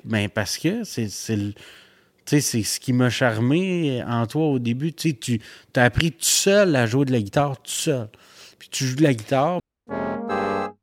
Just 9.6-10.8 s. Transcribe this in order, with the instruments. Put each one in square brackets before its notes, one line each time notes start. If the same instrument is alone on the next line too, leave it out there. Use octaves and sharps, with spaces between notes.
[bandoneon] F2 C3 [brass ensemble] G#3 A#3 [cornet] C#4
[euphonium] G2 [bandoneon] G4 C5 E6 [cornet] G#4